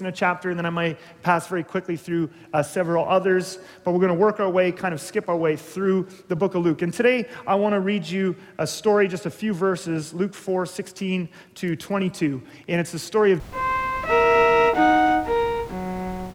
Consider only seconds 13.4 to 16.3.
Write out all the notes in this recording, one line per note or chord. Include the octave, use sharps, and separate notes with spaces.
C5
A#4 E5
D#4 F#5
A#4
F#3